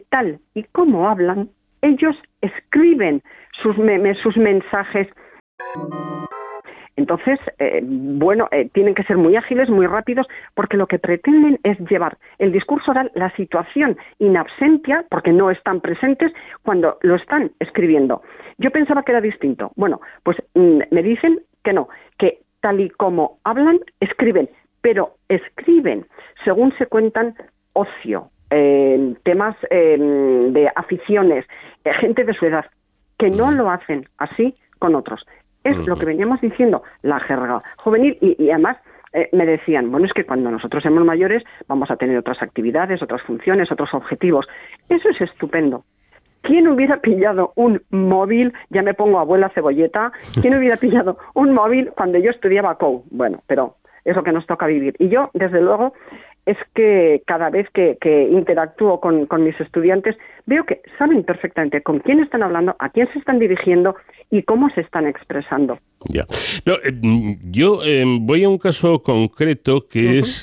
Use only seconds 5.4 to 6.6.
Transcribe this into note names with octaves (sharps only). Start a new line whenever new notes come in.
F#4 B4 C5 G#5 A5
D#3 F3 D4
F#4 D#5 C6
G#4 A#4 C5 E5 G5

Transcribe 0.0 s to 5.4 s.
tal y como hablan, ellos escriben sus memes, sus mensajes.